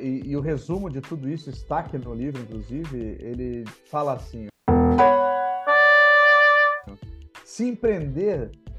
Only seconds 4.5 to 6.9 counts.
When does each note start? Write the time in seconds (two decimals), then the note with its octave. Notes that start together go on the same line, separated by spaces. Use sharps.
4.68 E1
4.98 C#5 F#5 B5
5.68 D5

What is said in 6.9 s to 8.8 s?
ó, se empreender